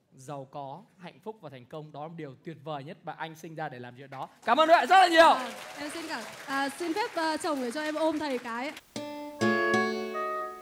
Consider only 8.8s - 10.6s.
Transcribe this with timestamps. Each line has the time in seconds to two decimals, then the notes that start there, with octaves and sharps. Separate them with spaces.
8.96 D4
9.41 A3 F4 G#4 C#5
9.74 F#4
10.15 D#5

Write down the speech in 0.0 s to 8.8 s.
giàu có hạnh phúc và thành công. Đó là điều tuyệt vời nhất và anh sinh ra để làm chuyện đó. Cảm ơn huệ rất là nhiều. À, em xin cảm à, xin phép uh, chồng để cho em ôm thầy cái